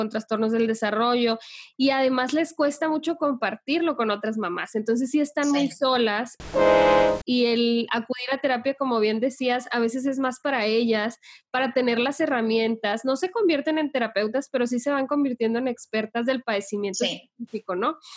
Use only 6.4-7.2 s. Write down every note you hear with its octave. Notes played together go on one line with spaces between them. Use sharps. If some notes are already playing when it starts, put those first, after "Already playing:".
E3 G#3 D4 D#4 C5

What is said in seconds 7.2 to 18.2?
y el acudir a terapia, como bien decías, a veces es más para ellas, para tener las herramientas. No se convierten en terapeutas, pero sí se van convirtiendo en expertas del padecimiento científico, ¿no?